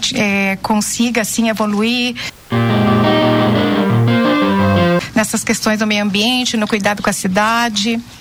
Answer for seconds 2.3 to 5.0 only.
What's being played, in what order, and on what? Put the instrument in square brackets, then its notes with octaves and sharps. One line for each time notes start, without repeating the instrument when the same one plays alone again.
[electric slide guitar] A#2 [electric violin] G4
[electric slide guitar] G#3
A#2
D#4
A#2
G#3
[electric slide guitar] D4 [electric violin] A#4
[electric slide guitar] G3
A#2
[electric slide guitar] A#3 [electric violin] C5
[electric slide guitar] D4
G3
[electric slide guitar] G2 [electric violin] C5
[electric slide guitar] F3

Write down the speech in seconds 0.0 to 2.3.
é, consiga assim evoluir